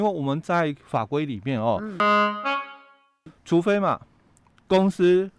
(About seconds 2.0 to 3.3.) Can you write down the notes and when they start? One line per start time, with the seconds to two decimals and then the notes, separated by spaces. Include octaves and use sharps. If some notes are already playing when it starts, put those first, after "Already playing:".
Already playing: G#3
2.45 C#4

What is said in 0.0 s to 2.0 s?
因为我们在法规里面哦，